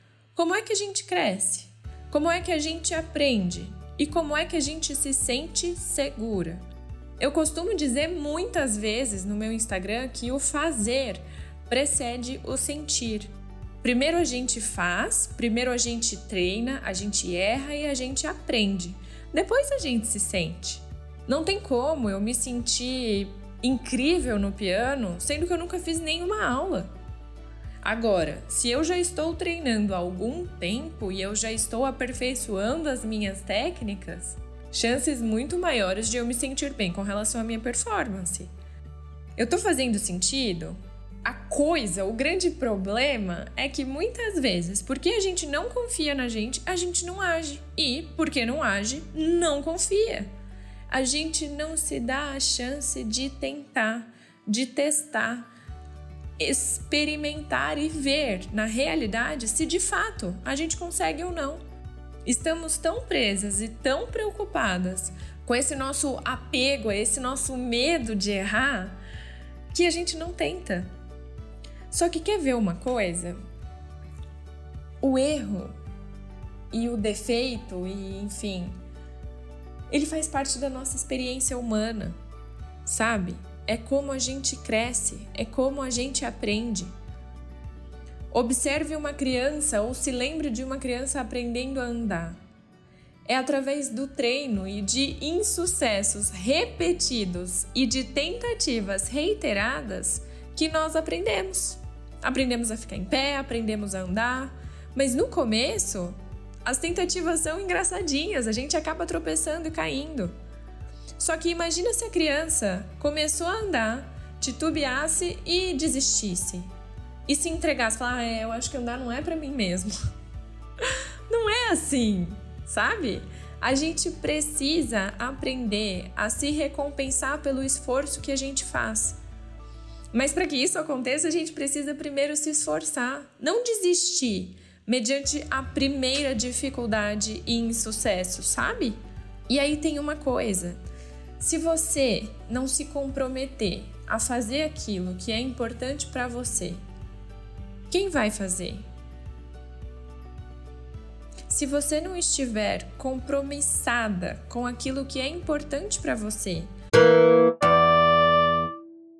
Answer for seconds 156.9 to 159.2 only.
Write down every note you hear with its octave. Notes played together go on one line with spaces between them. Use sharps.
E3 A#3
E2 D5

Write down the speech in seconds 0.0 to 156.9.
como é que a gente cresce? Como é que a gente aprende? E como é que a gente se sente segura? Eu costumo dizer muitas vezes no meu Instagram que o fazer precede o sentir. Primeiro a gente faz, primeiro a gente treina, a gente erra e a gente aprende. Depois a gente se sente. Não tem como eu me sentir incrível no piano sendo que eu nunca fiz nenhuma aula. Agora, se eu já estou treinando há algum tempo e eu já estou aperfeiçoando as minhas técnicas, chances muito maiores de eu me sentir bem com relação à minha performance. Eu estou fazendo sentido? A coisa, o grande problema é que muitas vezes, porque a gente não confia na gente, a gente não age. E porque não age, não confia. A gente não se dá a chance de tentar, de testar, experimentar e ver na realidade se de fato a gente consegue ou não. Estamos tão presas e tão preocupadas com esse nosso apego, esse nosso medo de errar, que a gente não tenta. Só que quer ver uma coisa? O erro e o defeito e enfim, ele faz parte da nossa experiência humana, sabe? É como a gente cresce, é como a gente aprende. Observe uma criança ou se lembre de uma criança aprendendo a andar. É através do treino e de insucessos repetidos e de tentativas reiteradas que nós aprendemos. Aprendemos a ficar em pé, aprendemos a andar, mas no começo as tentativas são engraçadinhas, a gente acaba tropeçando e caindo. Só que imagina se a criança começou a andar, titubeasse e desistisse. E se entregasse, falar, ah, é, eu acho que andar não é para mim mesmo. Não é assim, sabe? A gente precisa aprender a se recompensar pelo esforço que a gente faz. Mas para que isso aconteça, a gente precisa primeiro se esforçar, não desistir mediante a primeira dificuldade e insucesso, sabe? E aí tem uma coisa: se você não se comprometer a fazer aquilo que é importante para você, quem vai fazer? Se você não estiver compromissada com aquilo que é importante para você,